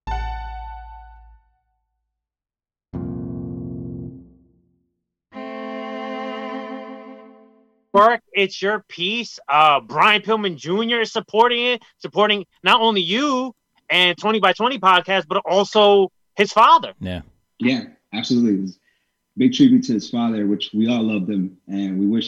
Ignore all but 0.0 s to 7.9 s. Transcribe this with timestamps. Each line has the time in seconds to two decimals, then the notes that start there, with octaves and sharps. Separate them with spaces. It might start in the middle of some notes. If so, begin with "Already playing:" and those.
0.07 A1 F#5 A5
2.94 C2 F2 A#2
5.32 A3 C4